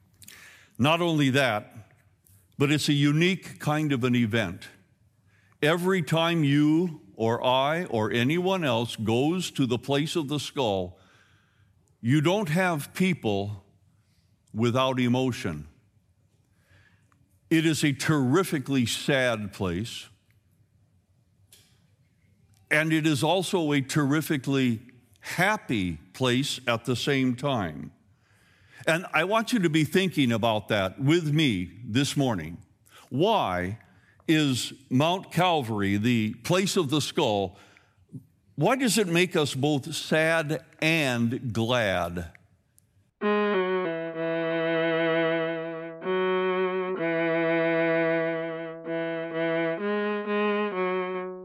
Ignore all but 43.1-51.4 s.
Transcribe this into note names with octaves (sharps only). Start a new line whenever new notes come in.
G#3
F#3
E3
E3
F#3
E3
E3
E3
G#3
G#3
F#3